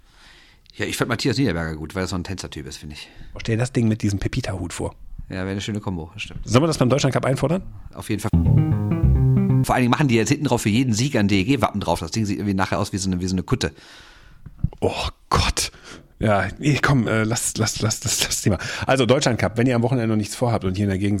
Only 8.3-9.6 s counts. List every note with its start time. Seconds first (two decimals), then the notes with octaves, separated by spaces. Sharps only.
8.33 E2
8.45 D1
8.57 D#3
8.71 G#2
8.91 E3
9.03 C2
9.15 C3
9.37 G3
9.49 C3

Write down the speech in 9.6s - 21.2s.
Vor allen Dingen machen die jetzt hinten drauf für jeden Sieg ein DEG-Wappen drauf. Das Ding sieht irgendwie nachher aus wie so eine, wie so eine Kutte. Oh Gott. Ja, nee, komm, äh, lass, lass, lass das, das Thema. Also Deutschland Cup, wenn ihr am Wochenende noch nichts vorhabt und hier in der Gegend